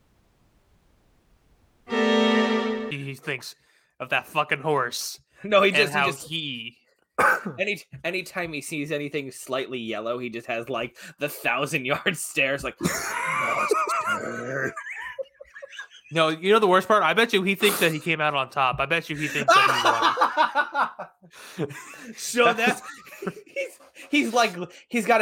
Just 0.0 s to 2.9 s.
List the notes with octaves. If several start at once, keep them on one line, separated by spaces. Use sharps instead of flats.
A3 B3 G4 A4 A#4 D5